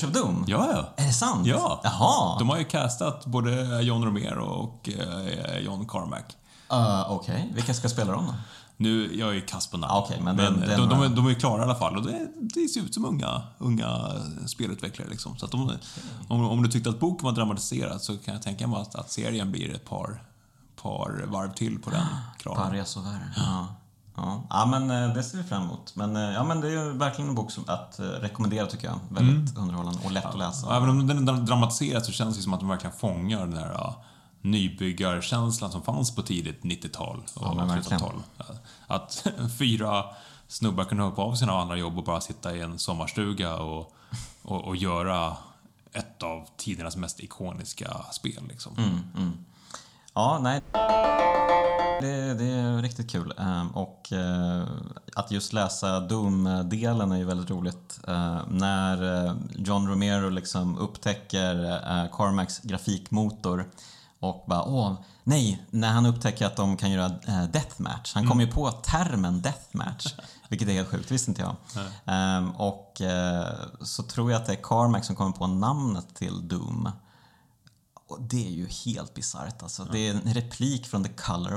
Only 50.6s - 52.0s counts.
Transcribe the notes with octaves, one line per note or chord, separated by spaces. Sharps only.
A3
A3
D4
F3
D4
F3
F3
F3